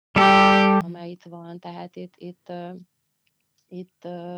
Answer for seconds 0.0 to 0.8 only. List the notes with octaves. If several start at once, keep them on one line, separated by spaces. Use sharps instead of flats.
G3 G4 A4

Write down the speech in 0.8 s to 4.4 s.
amely itt van, tehát itt, itt, itt